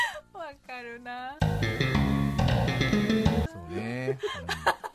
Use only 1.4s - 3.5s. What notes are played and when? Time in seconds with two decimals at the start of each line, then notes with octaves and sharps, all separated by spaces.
1.41 G#1
1.62 A2
1.80 C3
1.94 C#2
2.38 E1
2.51 A#1
2.67 C3
2.81 C3
2.93 G#3
3.09 A3
3.25 D#2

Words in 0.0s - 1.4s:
わかるな。